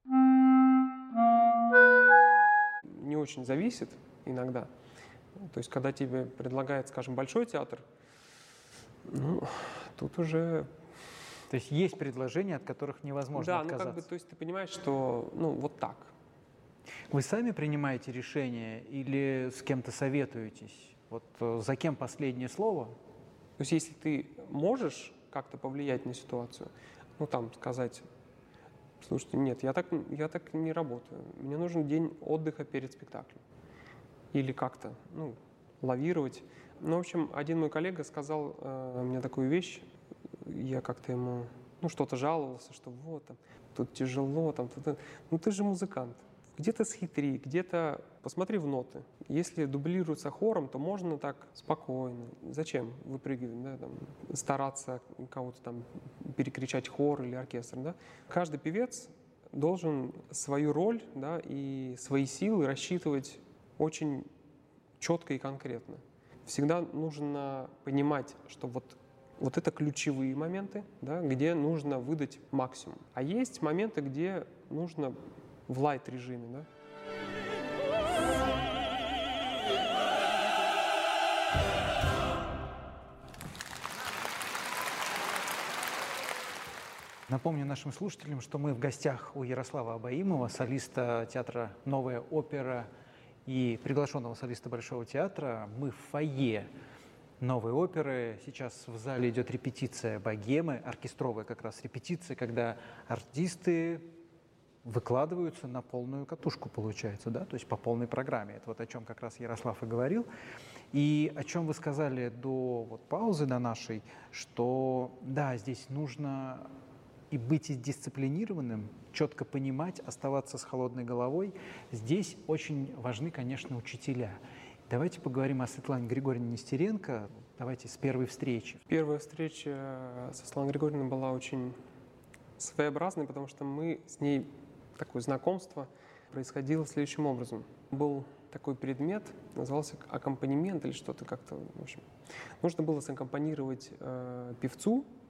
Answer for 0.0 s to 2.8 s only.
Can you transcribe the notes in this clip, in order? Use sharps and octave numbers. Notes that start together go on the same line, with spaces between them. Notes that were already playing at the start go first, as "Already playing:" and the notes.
C4
A#3
B4
G#5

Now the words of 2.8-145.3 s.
не очень зависит иногда. То есть, когда тебе предлагают, скажем, большой театр, ну, тут уже... То есть есть предложения, от которых невозможно да, отказаться? Да, ну как бы, то есть ты понимаешь, что, ну, вот так. Вы сами принимаете решения или с кем-то советуетесь? Вот э, за кем последнее слово? То есть если ты можешь как-то повлиять на ситуацию, ну там сказать, слушайте, нет, я так, я так не работаю, мне нужен день отдыха перед спектаклем. Или как-то, ну, лавировать. Ну, в общем, один мой коллега сказал э, мне такую вещь, я как-то ему, ну, что-то жаловался, что вот, там, тут тяжело, там, тут, ну, ты же музыкант, где-то схитри, где-то посмотри в ноты. Если дублируется хором, то можно так спокойно. Зачем выпрыгивать, да, там, стараться кого-то там перекричать хор или оркестр, да? Каждый певец должен свою роль, да, и свои силы рассчитывать очень четко и конкретно. Всегда нужно понимать, что вот вот это ключевые моменты, да, где нужно выдать максимум. А есть моменты, где нужно в лайт режиме, да? Напомню нашим слушателям, что мы в гостях у Ярослава Абаимова, солиста театра «Новая опера» и приглашенного солиста Большого театра. Мы в фойе новой оперы. Сейчас в зале идет репетиция богемы, оркестровая как раз репетиция, когда артисты выкладываются на полную катушку, получается, да, то есть по полной программе. Это вот о чем как раз Ярослав и говорил. И о чем вы сказали до вот паузы до нашей, что да, здесь нужно и быть дисциплинированным, четко понимать, оставаться с холодной головой. Здесь очень важны, конечно, учителя. Давайте поговорим о Светлане Григорьевне Нестеренко. Давайте с первой встречи. Первая встреча со Светланой Григорьевной была очень своеобразной, потому что мы с ней такое знакомство происходило следующим образом. Был такой предмет, назывался аккомпанемент или что-то как-то, в общем. Нужно было саккомпанировать э, певцу